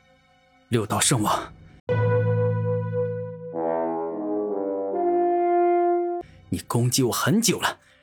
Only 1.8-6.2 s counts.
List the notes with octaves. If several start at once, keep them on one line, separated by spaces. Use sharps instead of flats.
A2 E3 B4
E2
G#2
G2
F4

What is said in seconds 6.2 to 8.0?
你攻击我很久了，